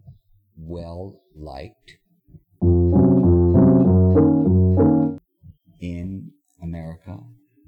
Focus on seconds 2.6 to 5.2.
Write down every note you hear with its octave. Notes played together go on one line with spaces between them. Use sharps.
F2
C3 F#3 C#4
F2
C3 F#3 C#4
F#2
D#3 A#3 C#4
F#2
D#3 A#3 C#4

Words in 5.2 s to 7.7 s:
in America